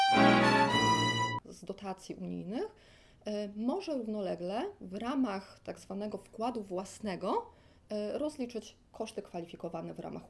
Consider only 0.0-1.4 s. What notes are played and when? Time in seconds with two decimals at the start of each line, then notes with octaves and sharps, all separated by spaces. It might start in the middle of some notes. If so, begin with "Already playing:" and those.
Already playing: G5
0.12 B1 B2 G#3 C#4 E4
0.41 A5
0.70 A#1 A2 B5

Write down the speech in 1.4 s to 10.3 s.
z dotacji unijnych, może równolegle w ramach tak zwanego wkładu własnego rozliczyć koszty kwalifikowane w ramach